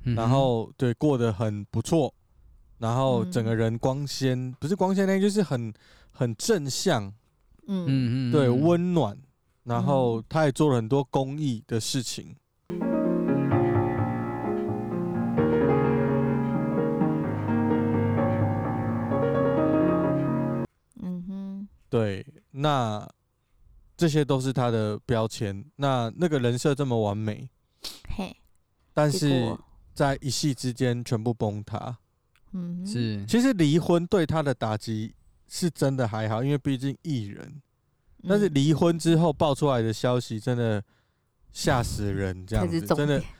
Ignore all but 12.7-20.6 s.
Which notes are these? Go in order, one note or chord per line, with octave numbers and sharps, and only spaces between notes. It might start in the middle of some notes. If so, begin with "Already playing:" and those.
Already playing: F3 G#3
A#3 C#4
D#4
F3
C#3
A#1 F4
A#1
A#1
A#2
G#3 F4
A#1
F3
A#2
D#2 A#4
A#4
C#3
G#4
A#3
C#3
G#3
D#3
C#5
D#3 A#4
D#3
G#1
A#3
G#1 A#4
G#1
A#1 C#5
A#1
A#1
A#2
C#3 C#5
A#4
F2 C#5
A#4
F2 D#4
D#4
F3
D#4
C#3 D#4
A#3